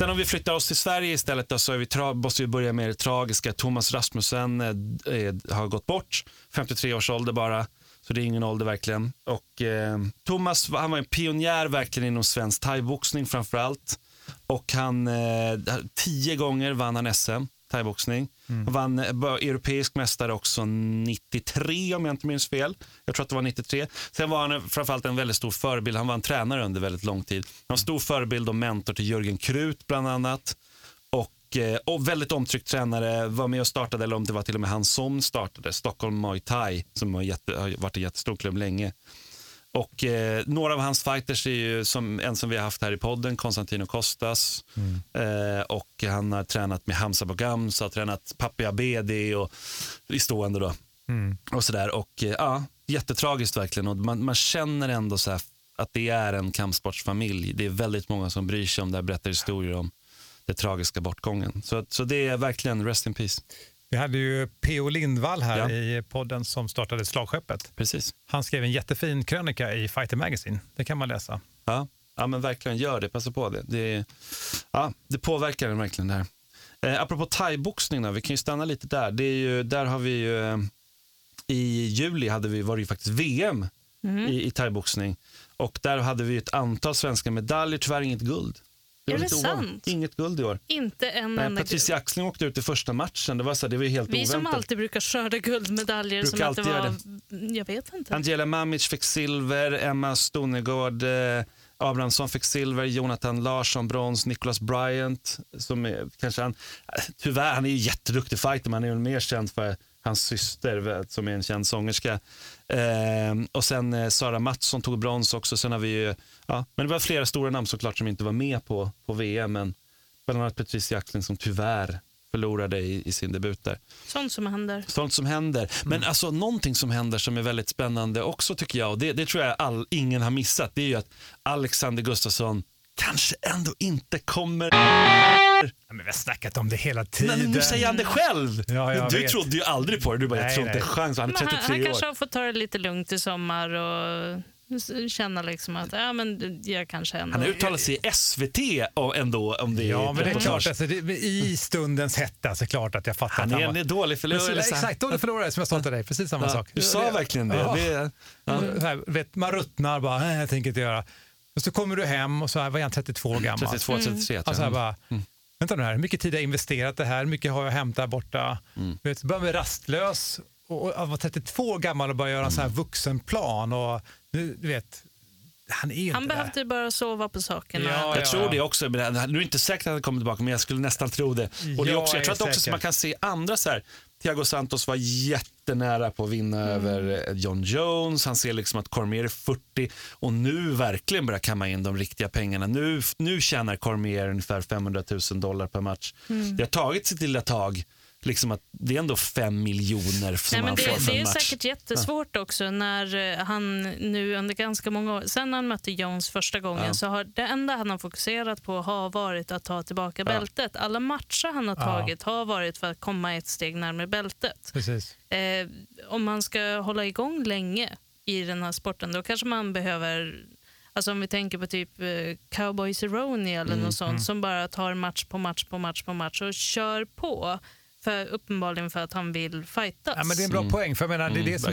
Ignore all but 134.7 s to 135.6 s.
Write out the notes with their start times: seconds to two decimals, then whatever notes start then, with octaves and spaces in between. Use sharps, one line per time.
134.73 A#2 G#4
134.89 F#3
135.05 A#2 G4
135.22 F#3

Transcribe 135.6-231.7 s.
Ja, men vi har snackat om det hela tiden. Men nu säger han det själv! Ja, jag du vet. trodde ju aldrig på det. Du bara, jag Nej, tror inte chans. Han är Men han, 33 han år. kanske har fått ta det lite lugnt i sommar och känna liksom att ja, men jag kanske ändå... Han har uttalat sig i SVT och ändå om det Ja, är men det är klart. Alltså, det, I stundens hetta så är klart att jag fattar Han att är han var... en dålig förlorare. Exakt, dålig förlorare som jag sa till dig. Precis samma Ja, sak. du sa verkligen det. Ja. det ja. Här, vet, man ruttnar bara, nej jag tänker inte göra. Och så kommer du hem och så här, var jag 32 år gammal. 32, 33 tror Och så här jag. bara, vänta nu här, hur mycket tid har jag investerat det här, hur mycket har jag hämtat där borta? Mm. Du vet, så börjar man rastlös och, och vara 32 år gammal och börja göra en sån här vuxenplan och nu, du vet, han Han behövde bara sova på sakerna. Ja, Jag tror det också. men Nu är inte säkert att han kommer tillbaka, men jag skulle nästan tro det. Och det är Jag också, jag tror är att också man kan se andra så här. Thiago Santos var jättenära på att vinna över eh, John Jones. Han ser liksom att Cormier är 40 och nu verkligen börjar kamma in de riktiga pengarna. Nu, nu tjänar Cormier ungefär 500 000 dollar per match. Det har tagit sitt lilla tag. Liksom att det är ändå 5 miljoner som Nej, men han det, får för det är match. säkert jättesvårt också när eh, han nu under ganska många år, sen han mötte Jones första gången, Ja. så har det enda han har fokuserat på har varit att ta tillbaka bältet. Alla matcher han har Ja. tagit har varit för att komma ett steg närmare bältet. Eh, om man ska hålla igång länge i den här sporten, då kanske man behöver Alltså om vi tänker på typ eh, Cowboy Cerrone eller Mm, något sånt som bara tar match på match på match på match och kör på. För, uppenbarligen för att han vill fightas. Ja, men det är en bra poäng, för jag menar, det är det som är